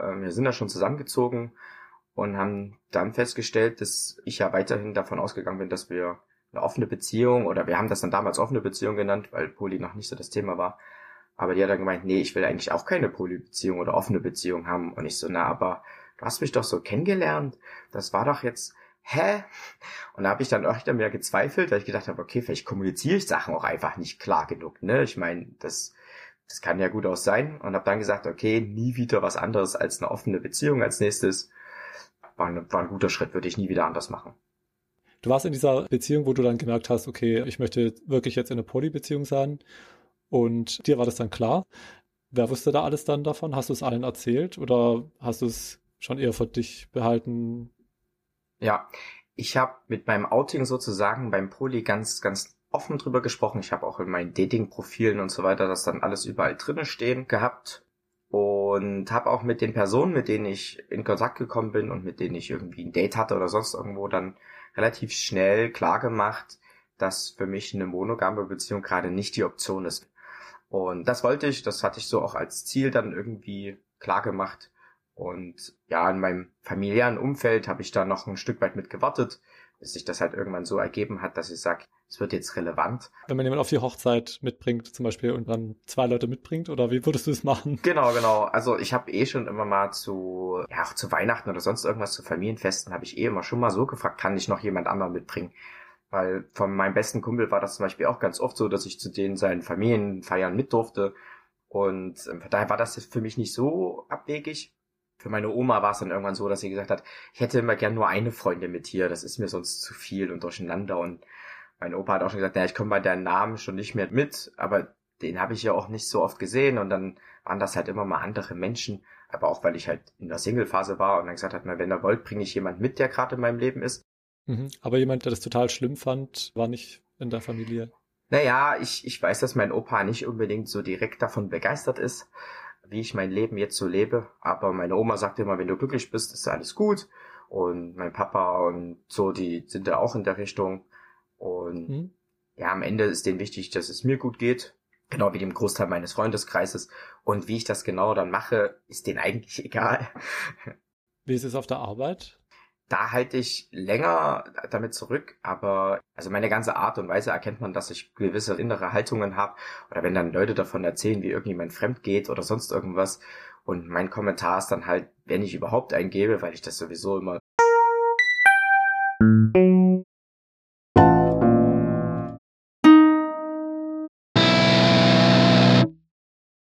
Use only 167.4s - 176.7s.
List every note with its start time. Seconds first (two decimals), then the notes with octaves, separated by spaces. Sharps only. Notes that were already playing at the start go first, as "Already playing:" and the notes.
167.59 A#4
168.19 B6
168.46 G5
169.21 A2
169.55 F#3
170.96 A1 F4 F#5 A5
171.41 A#2
172.84 D#4
174.36 B1 E4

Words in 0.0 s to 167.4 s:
Ähm, wir sind da schon zusammengezogen und haben dann festgestellt, dass ich ja weiterhin davon ausgegangen bin, dass wir eine offene Beziehung oder wir haben das dann damals offene Beziehung genannt, weil Poli noch nicht so das Thema war, aber die hat dann gemeint, nee, ich will eigentlich auch keine Polybeziehung oder offene Beziehung haben. Und ich so, na, aber du hast mich doch so kennengelernt. Das war doch jetzt, hä? Und da habe ich dann öfter mehr gezweifelt, weil ich gedacht habe, okay, vielleicht kommuniziere ich Sachen auch einfach nicht klar genug. Ne? Ich meine, das, das kann ja gut aus sein. Und habe dann gesagt, okay, nie wieder was anderes als eine offene Beziehung als nächstes. War ein, war ein guter Schritt, würde ich nie wieder anders machen. Du warst in dieser Beziehung, wo du dann gemerkt hast, okay, ich möchte wirklich jetzt in eine Polybeziehung sein. Und dir war das dann klar. Wer wusste da alles dann davon? Hast du es allen erzählt oder hast du es schon eher für dich behalten? Ja, ich habe mit meinem Outing sozusagen beim Poly ganz, ganz offen drüber gesprochen. Ich habe auch in meinen Dating-Profilen und so weiter das dann alles überall drinnen stehen gehabt und habe auch mit den Personen, mit denen ich in Kontakt gekommen bin und mit denen ich irgendwie ein Date hatte oder sonst irgendwo dann relativ schnell klar gemacht, dass für mich eine monogame Beziehung gerade nicht die Option ist. Und das wollte ich, das hatte ich so auch als Ziel dann irgendwie klar gemacht. Und ja, in meinem familiären Umfeld habe ich da noch ein Stück weit mit gewartet, bis sich das halt irgendwann so ergeben hat, dass ich sage, es wird jetzt relevant. Wenn man jemanden auf die Hochzeit mitbringt zum Beispiel und dann zwei Leute mitbringt oder wie würdest du es machen? Genau, genau. Also ich habe eh schon immer mal zu, ja auch zu Weihnachten oder sonst irgendwas zu Familienfesten habe ich eh immer schon mal so gefragt, kann ich noch jemand anderen mitbringen? Weil von meinem besten Kumpel war das zum Beispiel auch ganz oft so, dass ich zu denen seinen Familienfeiern mit durfte. Und ähm, von daher war das für mich nicht so abwegig für meine Oma war es dann irgendwann so, dass sie gesagt hat, ich hätte immer gern nur eine Freundin mit hier, das ist mir sonst zu viel und durcheinander. Und mein Opa hat auch schon gesagt, naja, ich komme bei deinem Namen schon nicht mehr mit, aber den habe ich ja auch nicht so oft gesehen und dann waren das halt immer mal andere Menschen, aber auch weil ich halt in der Single-Phase war und dann gesagt hat, wenn ihr wollt, bringe ich jemand mit, der gerade in meinem Leben ist. Mhm. Aber jemand, der das total schlimm fand, war nicht in der Familie. Naja, ich, ich weiß, dass mein Opa nicht unbedingt so direkt davon begeistert ist wie ich mein Leben jetzt so lebe. Aber meine Oma sagt immer, wenn du glücklich bist, ist alles gut. Und mein Papa und so, die sind da auch in der Richtung. Und mhm. ja, am Ende ist denen wichtig, dass es mir gut geht. Genau wie dem Großteil meines Freundeskreises. Und wie ich das genau dann mache, ist denen eigentlich egal. Wie ist es auf der Arbeit? Da halte ich länger damit zurück, aber also meine ganze Art und Weise erkennt man, dass ich gewisse innere Haltungen habe oder wenn dann Leute davon erzählen, wie irgendjemand fremd geht oder sonst irgendwas und mein Kommentar ist dann halt, wenn ich überhaupt eingebe, weil ich das sowieso immer,